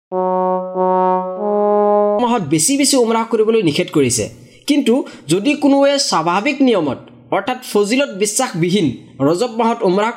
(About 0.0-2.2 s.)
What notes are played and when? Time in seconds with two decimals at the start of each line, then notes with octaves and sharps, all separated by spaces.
0.12 F#3
0.76 F#3
1.39 G#3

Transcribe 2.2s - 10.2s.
মাহত বেছি বেছি উমৰাহ কৰিবলৈ নিষেধ কৰিছে। কিন্তু যদি কোনোৱে স্বাভাৱিক নিয়মত অৰ্থাৎ ফজিলত বিশ্বাসবিহীন ৰজব মাহত উমৰাহ